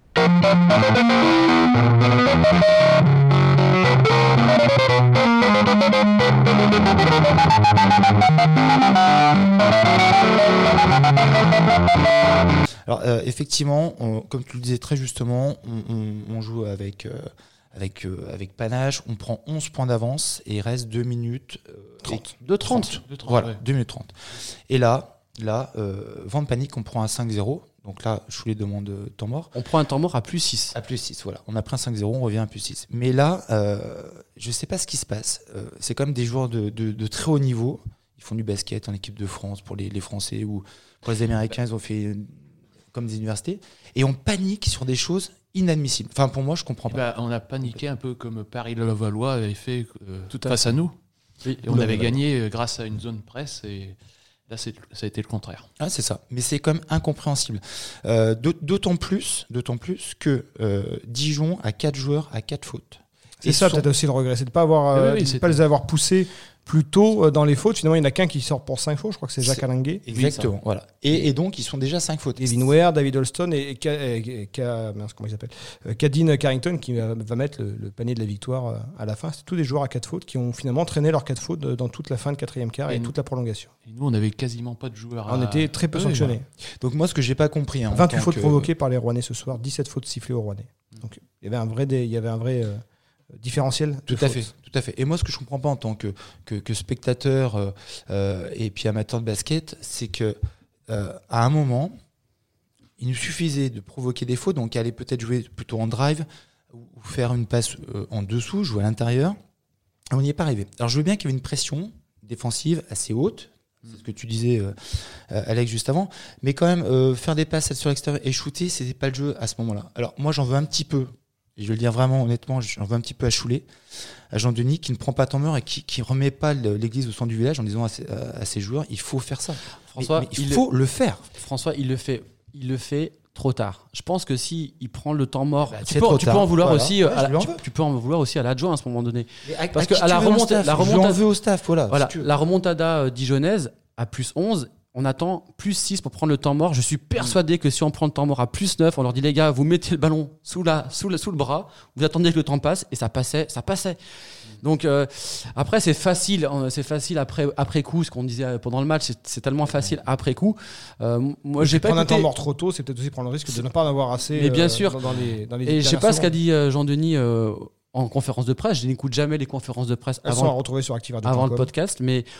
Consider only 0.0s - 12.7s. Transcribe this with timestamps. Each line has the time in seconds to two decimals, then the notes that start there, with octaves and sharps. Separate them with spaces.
0.17 F3 A#4
0.43 F3 D5
0.69 A2 D#5
0.82 C5
0.95 A#3 B4
1.09 C5
1.22 E4
1.48 B3
1.74 A#2
2.01 B3
2.26 E2 C#5
2.44 D#5
2.53 F3
2.61 D#5
2.79 C#3
3.06 C#3
3.31 F#3
3.58 F#3
3.84 C3 B4
4.05 A4
4.09 C3 A#4
4.37 A#3
4.48 D#5
4.59 B2 D5
4.68 C#5
4.79 C5
4.89 B2 B4
5.15 A#3 C5
5.42 G#3 B4
5.54 C5
5.66 G#3 B4
5.81 C#5
5.93 G#3 C5
6.19 C3 B4
6.46 G#3 A#4
6.59 G#4
6.72 F2 G#4
6.86 G4
6.98 D#3 G4
7.07 B4
7.12 A#4
7.24 F2 D5
7.38 G#5
7.50 G#2 A5
7.64 G#5
7.76 G3 A5
7.90 G#5
8.03 G#2 G5
8.21 F#5
8.29 D#3
8.38 F5
8.56 C4
8.69 G#5
8.82 G3 G5
8.95 F#5
9.07 D3
9.34 G3
9.59 A2 D#5
9.72 E5
9.85 F#3 F5
9.99 F#5
10.12 A3 G5
10.38 F#3 D#5
10.64 E2 E5
10.78 G#5
10.91 C#3 G5
11.04 F#5
11.17 A3 F5
11.34 E5
11.44 E3
11.52 E5
11.69 F2 F5
11.88 F5
11.96 D3
12.05 E5
12.22 F2
12.49 D3